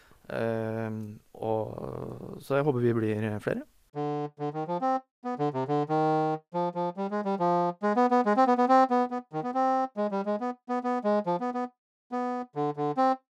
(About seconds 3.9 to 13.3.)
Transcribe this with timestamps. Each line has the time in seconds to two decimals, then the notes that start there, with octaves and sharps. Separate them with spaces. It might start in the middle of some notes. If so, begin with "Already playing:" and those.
3.95 D3
4.39 D3
4.54 D#3
4.67 F3
4.81 C4
5.24 B3
5.39 D3
5.54 C3
5.68 D3
5.89 D#3
6.54 F3
6.75 F3
6.97 G3
7.11 G#3
7.25 G3
7.39 F3
7.83 G#3
7.96 B3
8.11 B3
8.26 G#3
8.37 C4
8.47 B3
8.58 B3
8.69 C4
8.90 B3
9.11 B3
9.33 D#3
9.43 B3
9.54 C4
9.97 G#3
10.11 G3
10.26 G#3
10.40 B3
10.69 B3
10.84 B3
11.04 G#3
11.26 F3
11.40 B3
11.54 B3
12.12 B3
12.55 D3
12.76 D3
12.97 C4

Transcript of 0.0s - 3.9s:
Uh, og, så jeg håper vi blir flere.